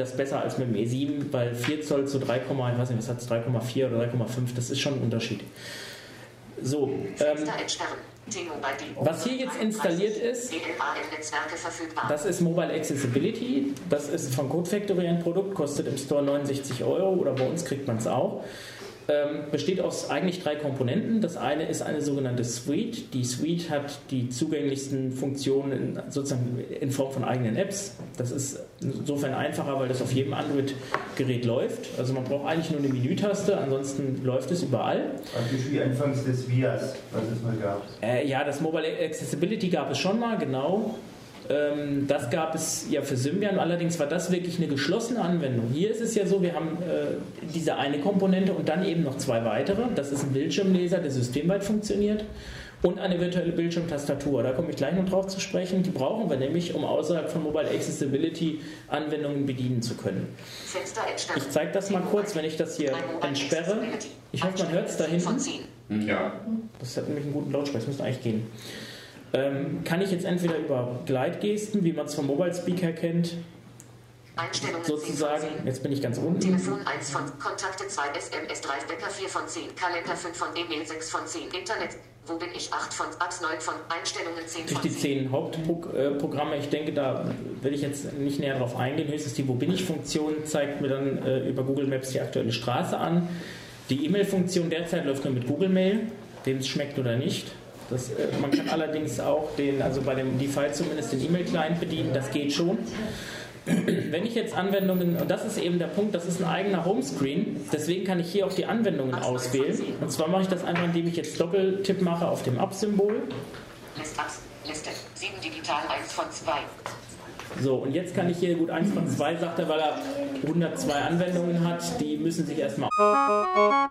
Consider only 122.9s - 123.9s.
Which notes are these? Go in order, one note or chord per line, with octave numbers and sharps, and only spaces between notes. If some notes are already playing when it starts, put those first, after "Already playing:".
Already playing: D#6
G#3
C#4
G#3
F#4
G#3 C#6
C#4 C#6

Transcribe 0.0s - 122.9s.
das besser als mit dem E7, weil 4 Zoll zu 3, ich weiß nicht, was hat es, 3,4 oder 3,5, das ist schon ein Unterschied. So, ähm, was hier jetzt installiert ist, das ist Mobile Accessibility. Das ist von Code Factory ein Produkt, kostet im Store 69 Euro oder bei uns kriegt man es auch ähm, besteht aus eigentlich drei Komponenten. Das eine ist eine sogenannte Suite. Die Suite hat die zugänglichsten Funktionen in, sozusagen in Form von eigenen Apps. Das ist insofern einfacher, weil das auf jedem Android-Gerät läuft. Also man braucht eigentlich nur eine Menütaste, ansonsten läuft es überall. Praktisch wie anfangs des VIAs, was es mal gab. Äh, ja, das Mobile Accessibility gab es schon mal, genau. Ähm, das gab es ja für Symbian, allerdings war das wirklich eine geschlossene Anwendung. Hier ist es ja so, wir haben äh, diese eine Komponente und dann eben noch zwei weitere. Das ist ein Bildschirmleser, der systemweit funktioniert und eine virtuelle Bildschirmtastatur. Da komme ich gleich noch drauf zu sprechen. Die brauchen wir nämlich, um außerhalb von Mobile Accessibility Anwendungen bedienen zu können. Ich zeige das mal kurz, wenn ich das hier entsperre. Ich hoffe, man hört es da hinten. Ja. Das hat nämlich einen guten Lautsprecher, das müsste eigentlich gehen. Ähm, kann ich jetzt entweder über Gleitgesten, wie man es vom Mobile Speaker kennt, sozusagen, jetzt bin ich ganz unten. Telefon 1 von Kontakte 2 SMS 3 Wecker 4 von 10 Kalender 5 von E-Mail 6 von 10 Internet wo bin ich 8 von Apps 9 von Einstellungen 10 Durch die 10 Hauptprogramme, ich denke, da will ich jetzt nicht näher drauf eingehen. Höchstens die Wo bin ich Funktion zeigt mir dann äh, über Google Maps die aktuelle Straße an. Die E-Mail-Funktion derzeit läuft nur mit Google Mail, dem es schmeckt oder nicht. Das, äh, man kann allerdings auch den, also bei dem DeFi zumindest den E-Mail-Client bedienen, das geht schon. Wenn ich jetzt Anwendungen, und das ist eben der Punkt, das ist ein eigener Homescreen, deswegen kann ich hier auch die Anwendungen auswählen. Und zwar mache ich das einfach, indem ich jetzt Doppeltipp mache auf dem Up-Symbol. Liste, 7 digital 1 von 2. So, und jetzt kann ich hier gut 1 von 2, sagt er, weil er 102 Anwendungen hat, die müssen sich erstmal